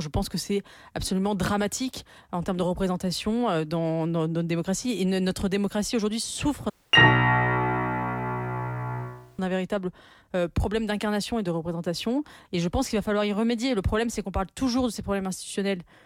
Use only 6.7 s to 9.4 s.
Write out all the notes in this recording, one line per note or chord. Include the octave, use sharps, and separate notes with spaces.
B1 A#6 F7